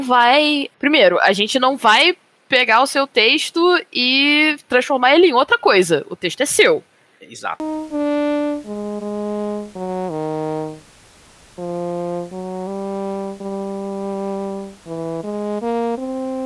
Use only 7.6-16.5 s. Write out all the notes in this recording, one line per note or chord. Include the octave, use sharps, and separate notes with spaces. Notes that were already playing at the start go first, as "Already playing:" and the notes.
Already playing: D#4
D4
G#3
G#3
F#3
D#3
F3
F#3
G3
G3
E3
G#3
A#3
C4